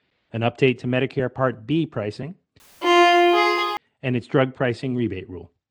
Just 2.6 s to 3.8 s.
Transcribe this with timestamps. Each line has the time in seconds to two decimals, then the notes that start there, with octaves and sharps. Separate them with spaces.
2.83 F4
3.34 G#4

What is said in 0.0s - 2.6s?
an update to Medicare Part B pricing,